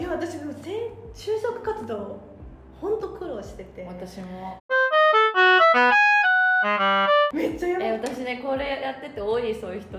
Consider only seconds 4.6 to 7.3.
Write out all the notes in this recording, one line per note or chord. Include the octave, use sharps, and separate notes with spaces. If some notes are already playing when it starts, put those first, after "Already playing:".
C5
D#5
A4
F#4
E5
B3
G#5
F#5
G#3
G3
D5